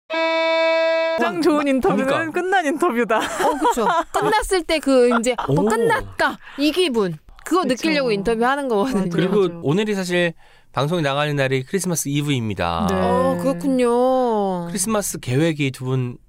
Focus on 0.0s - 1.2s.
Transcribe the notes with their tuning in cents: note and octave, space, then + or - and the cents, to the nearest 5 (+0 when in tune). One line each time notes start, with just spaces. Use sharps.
E4 -20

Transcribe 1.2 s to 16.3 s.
명언 좋은 마- 인터뷰는 그러니까. 끝난 인터뷰다. 어, 그쵸. 끝났을 때그 이제 어, 오. 끝났다 이 기분. 그거 그쵸. 느끼려고 인터뷰 하는 거거든요. 그리고 맞아요. 오늘이 사실 방송이 나가는 날이 크리스마스 이브입니다. 네. 어, 그렇군요. 크리스마스 계획이 두분